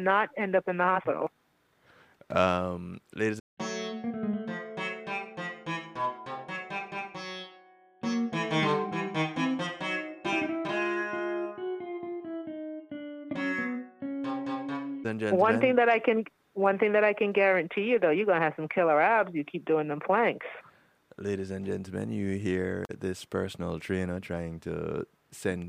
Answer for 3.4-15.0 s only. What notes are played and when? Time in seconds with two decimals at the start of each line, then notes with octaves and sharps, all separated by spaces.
3.60 F#3 A3
4.04 A#3
4.14 A3
4.23 G#3
4.33 A3
4.48 F3 A3
4.77 F#3
5.07 G3
5.37 F3
5.66 E3
5.95 B2
6.26 C3
6.48 F#3
6.70 G3
6.92 G3
7.15 F#3
8.03 F#3 A#3
8.32 E3 A3
8.51 D#3
8.62 D3 G3
8.91 E3 G3
9.14 D#3
9.36 E3 C4
9.59 F3
9.80 F#3 D#4
10.25 G3 F4
10.32 E4
10.41 D#4
10.49 E4
10.65 G3
10.69 G#3 F4
11.13 F4
11.58 F#4
11.80 F4
12.03 F4
12.25 E4
12.47 D#4
12.91 D4
13.31 D4
13.35 F#3 C#4
13.58 B3
14.02 C#4
14.24 C3
14.46 C3
14.69 C#3